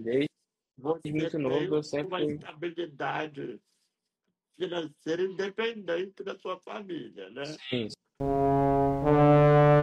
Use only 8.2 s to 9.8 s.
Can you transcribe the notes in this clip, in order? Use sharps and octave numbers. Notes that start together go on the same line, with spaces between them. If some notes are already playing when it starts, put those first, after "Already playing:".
Already playing: C#3
D3